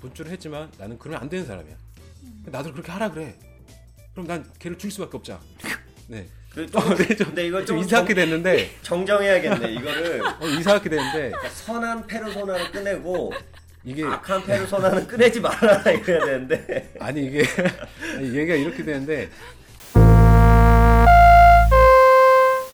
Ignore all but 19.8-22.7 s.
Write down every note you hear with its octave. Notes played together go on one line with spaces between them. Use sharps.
A1 A#3
F5
C5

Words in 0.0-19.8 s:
분출을 했지만 나는 그러면 안 되는 사람이야. 나도 그렇게 하라 그래. 그럼 난 걔를 줄 수밖에 없자. 네. 그 좀- 어, 네, 좀, 근데 이걸 좀좀 이상하게 됐는데 정, 정해야겠네 이거를 어, 이상하게 됐는데 그러니까 선한 페르소나를 꺼내고 이게 악한 페르소나는 꺼내지 말아라 이래야 되는데 아니 이게 아니, 얘가 이렇게 되는데